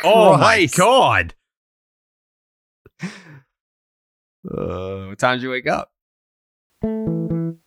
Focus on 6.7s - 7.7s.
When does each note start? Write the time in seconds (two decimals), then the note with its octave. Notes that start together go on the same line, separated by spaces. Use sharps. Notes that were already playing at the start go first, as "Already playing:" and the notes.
6.83 A3
7.07 E3
7.30 E3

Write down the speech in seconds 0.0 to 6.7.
Oh my god! Uh, what time did you wake up?